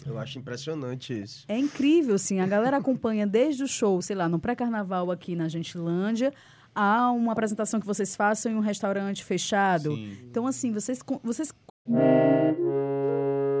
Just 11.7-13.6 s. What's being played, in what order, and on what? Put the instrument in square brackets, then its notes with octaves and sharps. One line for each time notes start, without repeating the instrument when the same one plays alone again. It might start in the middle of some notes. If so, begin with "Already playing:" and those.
[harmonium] C3 D#3 [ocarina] A#3
[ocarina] C#4
C4
C#4
D#4
[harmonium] C#3 [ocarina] F4
[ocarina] G#4
G#4
A#4
G#4